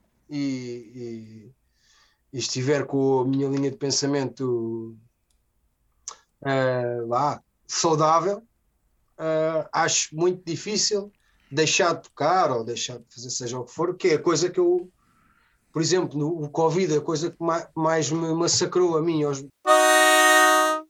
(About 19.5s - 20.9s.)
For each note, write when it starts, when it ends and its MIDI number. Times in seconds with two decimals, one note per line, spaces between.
19.68 20.75 63
19.68 20.75 66
19.68 20.75 75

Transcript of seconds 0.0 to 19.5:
e, e, e, estiver com a minha linha de pensamento uh, lá, saudável, uh, acho muito difícil deixar de tocar ou deixar de fazer seja o que for, que é a coisa que eu, por exemplo, no Covid, a coisa que mais, mais me massacrou a mim e aos,